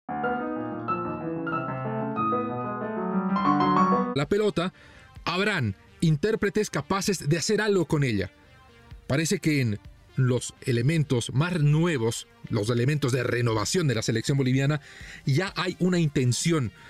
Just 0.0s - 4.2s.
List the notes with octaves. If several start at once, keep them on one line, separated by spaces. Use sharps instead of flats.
D2
B3 F6
D#4
A#2
A#2
F3 E6
D#2
E3
C#3
F6
C3 E6
C3
A3
C#3
A2 D#6
B3
B2
G#3
A3
F#3
G3
G3
C6
D3 C#6
F#3 C6
G3 C#6
B3